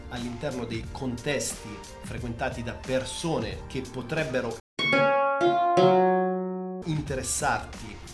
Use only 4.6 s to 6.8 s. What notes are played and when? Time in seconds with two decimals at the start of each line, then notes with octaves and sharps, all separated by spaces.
4.79 C#6
4.92 C#4
5.41 F4
5.77 F#3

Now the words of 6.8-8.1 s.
interessarti